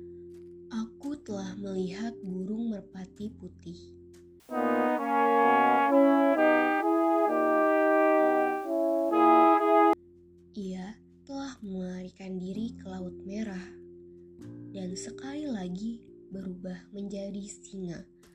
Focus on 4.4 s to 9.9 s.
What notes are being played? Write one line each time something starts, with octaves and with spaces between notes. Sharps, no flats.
A#2 B3 D#4
A#3 C#4
B2
C#4 E4
B2 D#4 G4
E4 G#4
A#2 D#4 G4
B2
C#4 E4
A#2 E4 G#4
E4 G#4